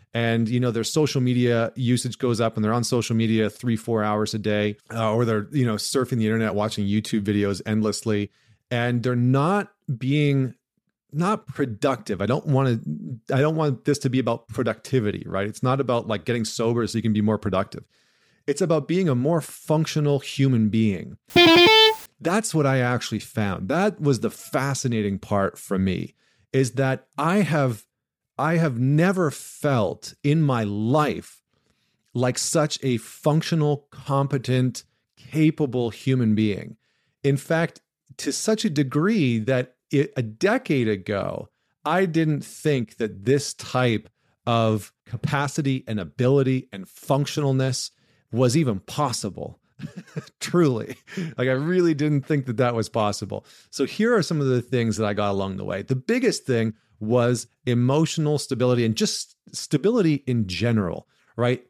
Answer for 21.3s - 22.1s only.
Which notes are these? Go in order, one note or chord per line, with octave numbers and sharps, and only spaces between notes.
F4
E4
F4
A4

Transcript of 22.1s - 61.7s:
That's what I actually found. That was the fascinating part for me is that I have I have never felt in my life like such a functional, competent, capable human being. In fact, to such a degree that it, a decade ago, I didn't think that this type of capacity and ability and functionalness was even possible. Truly. Like, I really didn't think that that was possible. So, here are some of the things that I got along the way. The biggest thing was emotional stability and just stability in general, right?